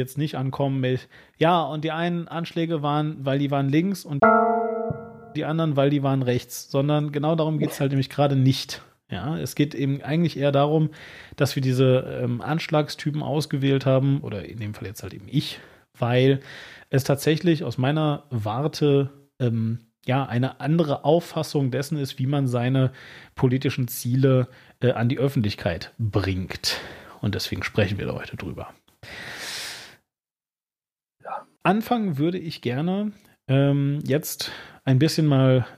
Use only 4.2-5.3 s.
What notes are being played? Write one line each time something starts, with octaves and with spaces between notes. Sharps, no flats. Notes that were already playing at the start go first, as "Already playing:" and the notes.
A3 A#3 E5 F5